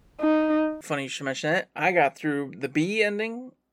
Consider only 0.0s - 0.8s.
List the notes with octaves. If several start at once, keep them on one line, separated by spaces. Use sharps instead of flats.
D#4